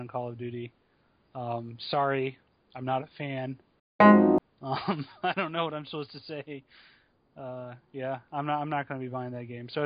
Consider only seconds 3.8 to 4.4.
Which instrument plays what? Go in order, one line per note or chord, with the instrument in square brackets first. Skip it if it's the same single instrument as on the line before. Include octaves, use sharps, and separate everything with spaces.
[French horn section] F#2 F3 C4 D#4 F#4 [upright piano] G#3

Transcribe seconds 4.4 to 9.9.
Um, I don't know what I'm supposed to say. Uh, yeah, I'm not I'm not gonna be buying that game. So